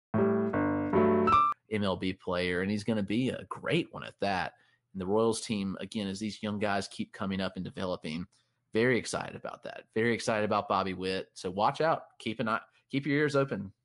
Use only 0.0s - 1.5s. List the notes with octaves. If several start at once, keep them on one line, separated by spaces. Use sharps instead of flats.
A2 G3
G1
G2 F#3 A3
E6
D6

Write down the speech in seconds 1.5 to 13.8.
MLB player, and he's going to be a great one at that. And the Royals team, again, as these young guys keep coming up and developing, very excited about that. Very excited about Bobby Witt. So watch out. Keep an eye, keep your ears open.